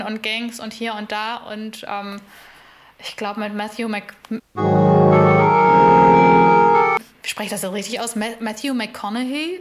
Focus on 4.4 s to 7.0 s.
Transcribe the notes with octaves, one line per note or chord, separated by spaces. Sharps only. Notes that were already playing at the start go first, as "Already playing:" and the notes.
G#2 D#3 F#3 F#4 G#4
G4 A4
G#4 A#4
D#2 C#3 F3 A3 C4
G4 A4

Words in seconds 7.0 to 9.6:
spreche das so richtig aus, Matthew McConaughey.